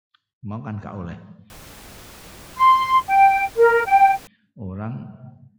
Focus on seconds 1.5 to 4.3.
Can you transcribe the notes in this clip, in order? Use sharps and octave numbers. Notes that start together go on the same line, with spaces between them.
C6
G5
A#4
G5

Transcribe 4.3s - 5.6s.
Orang